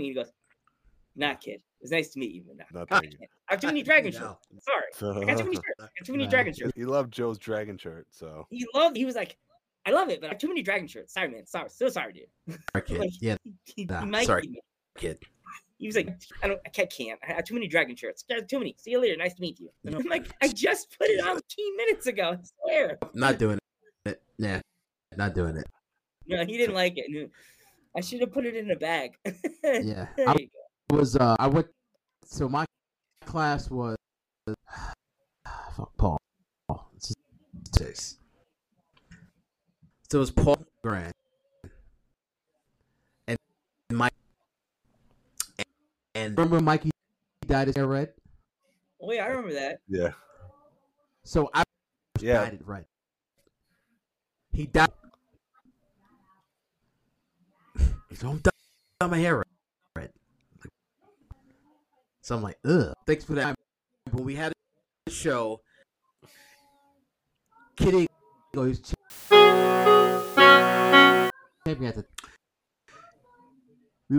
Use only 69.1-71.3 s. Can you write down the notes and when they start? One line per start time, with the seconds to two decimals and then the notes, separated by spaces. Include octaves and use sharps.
69.31 B2 F#3 G#4
69.85 G#4
70.38 B2 F#3 C#4
70.91 C#4